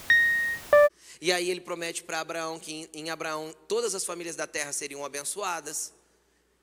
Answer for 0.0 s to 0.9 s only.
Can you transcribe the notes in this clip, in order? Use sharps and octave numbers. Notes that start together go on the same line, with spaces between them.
A#6
D5